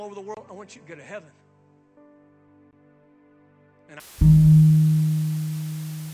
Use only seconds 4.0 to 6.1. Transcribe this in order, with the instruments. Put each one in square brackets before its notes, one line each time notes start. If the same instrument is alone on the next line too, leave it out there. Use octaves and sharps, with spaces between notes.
[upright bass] D#3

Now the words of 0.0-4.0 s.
over the world, I want you to go to heaven. And